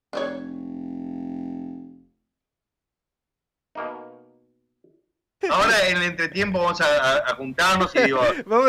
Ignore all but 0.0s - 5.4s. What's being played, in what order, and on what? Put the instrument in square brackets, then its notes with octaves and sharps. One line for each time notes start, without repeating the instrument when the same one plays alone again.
[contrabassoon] F1 [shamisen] D4 C5 C#5
[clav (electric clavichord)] B2 A#3 D#4